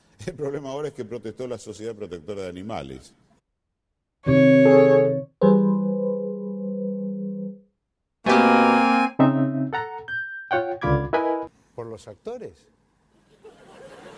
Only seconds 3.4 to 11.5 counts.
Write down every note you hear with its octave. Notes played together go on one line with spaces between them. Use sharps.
C3 D#3 C#5
G#4 A4
E3 G3 G#4 B4 C5
B2 A3 A#3 C4 G4 G#5
C#3 C4 D#4 E5
A4 F#5 A#5
G6
F4 C#5 F#5 G5
C#2 D3 F4 B5 D6 G#6
E4 A#4 B4 D#5 G#5 B5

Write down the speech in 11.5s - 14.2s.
¿Por los actores?